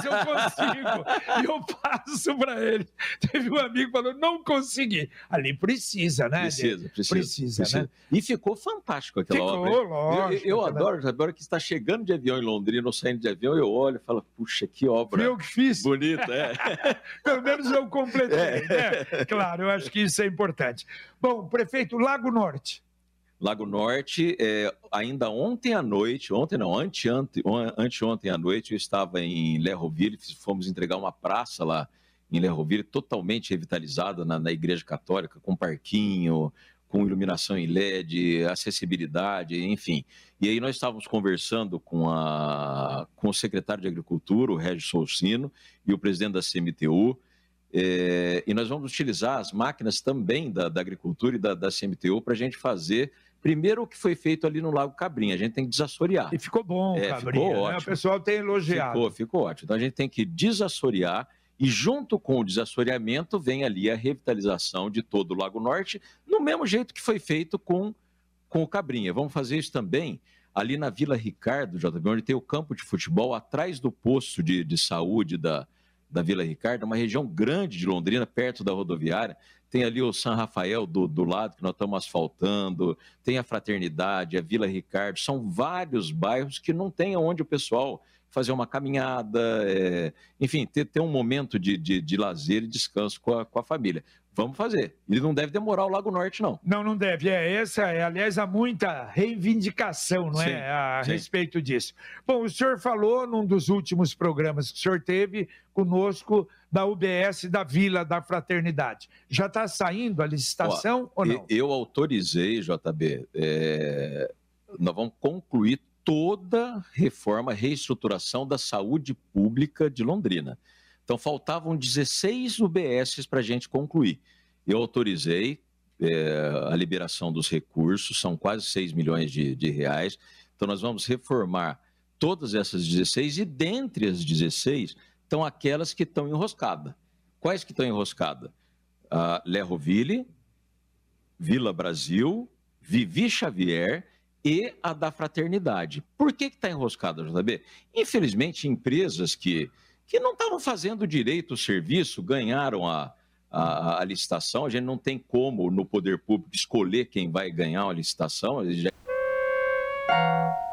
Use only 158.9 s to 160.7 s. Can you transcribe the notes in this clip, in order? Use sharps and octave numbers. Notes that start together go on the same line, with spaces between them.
C5 C#5
E3 F5 F#5 A#5